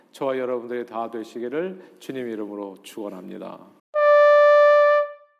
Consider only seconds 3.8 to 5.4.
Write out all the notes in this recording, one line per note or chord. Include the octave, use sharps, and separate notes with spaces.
D5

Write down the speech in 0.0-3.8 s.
저와 여러분들이 다 되시기를 주님 이름으로 축원합니다.